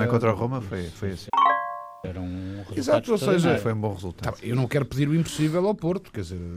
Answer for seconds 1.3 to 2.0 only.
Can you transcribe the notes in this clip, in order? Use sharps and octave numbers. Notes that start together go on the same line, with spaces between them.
D5 F5 A#5 C6 C#6